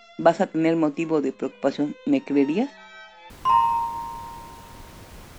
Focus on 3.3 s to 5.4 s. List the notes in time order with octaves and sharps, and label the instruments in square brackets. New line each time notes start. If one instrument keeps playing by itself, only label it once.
[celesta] A#5 C6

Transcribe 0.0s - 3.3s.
vas a tener motivo de preocupación, ¿me creerías?